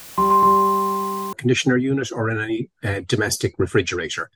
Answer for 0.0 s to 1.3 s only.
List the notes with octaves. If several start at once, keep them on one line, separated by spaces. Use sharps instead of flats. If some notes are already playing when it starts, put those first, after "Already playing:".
G3 C6
C6
G3 C6